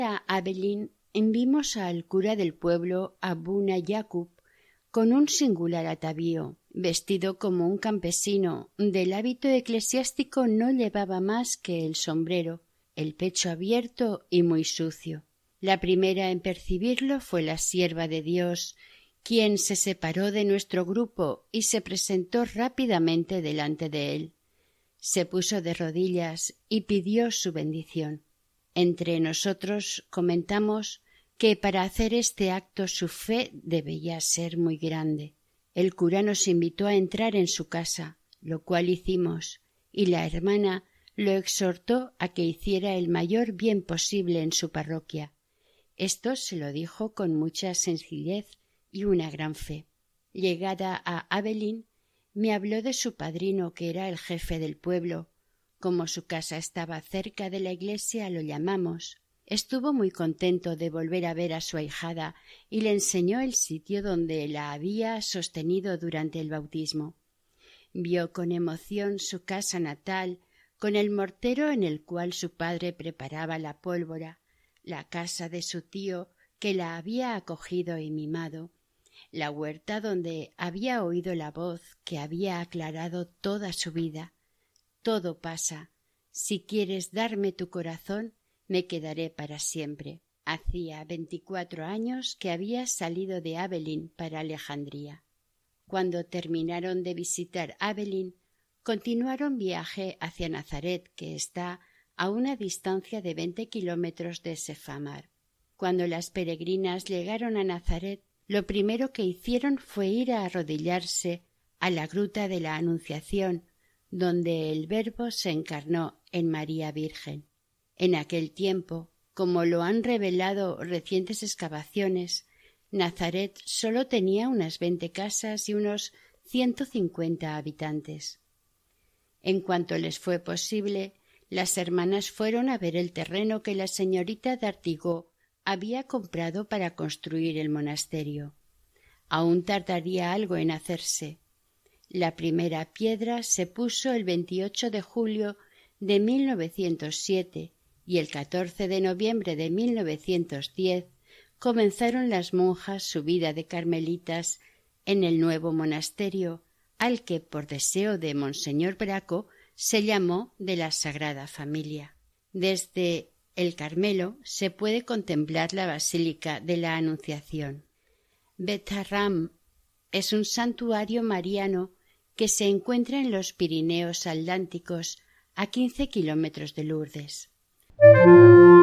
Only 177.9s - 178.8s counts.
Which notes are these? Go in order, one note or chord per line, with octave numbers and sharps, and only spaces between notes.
A2 D5
C5
F3
F4
A2
F3